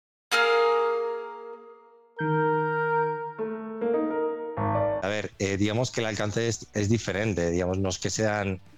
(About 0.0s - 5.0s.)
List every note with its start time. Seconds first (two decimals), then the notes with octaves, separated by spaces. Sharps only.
0.32 A#3 G#4 A#4 F6
2.19 D#3 A#4 G6
3.38 A3
3.81 A#3
3.94 D#4
4.10 A#4
4.57 G#1
4.75 D5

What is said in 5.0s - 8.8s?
A ver, eh, digamos que el alcance es, es, diferente. Digamos, no es que sean